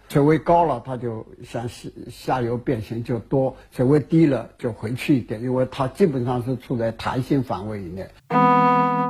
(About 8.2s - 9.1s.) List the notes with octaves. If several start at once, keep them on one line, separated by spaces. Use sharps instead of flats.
E3 G#3 B3 C4